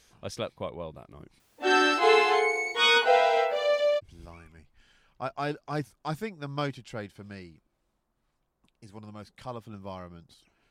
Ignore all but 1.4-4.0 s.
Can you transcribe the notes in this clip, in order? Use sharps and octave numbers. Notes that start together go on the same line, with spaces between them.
D4 F#4 A5 E6 G6
F4 G#4 A4 F#5 C6 E6
C#7
A#4 A#5 C#6 D#6 F#6
A#4 B4 E5 F5 G5
D5